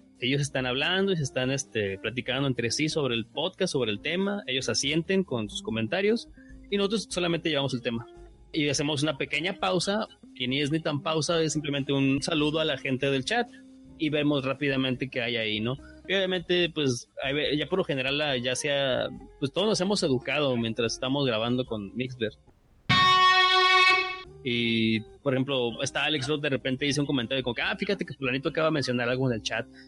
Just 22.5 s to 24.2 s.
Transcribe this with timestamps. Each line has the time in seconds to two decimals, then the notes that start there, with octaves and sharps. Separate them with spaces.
22.90 F#4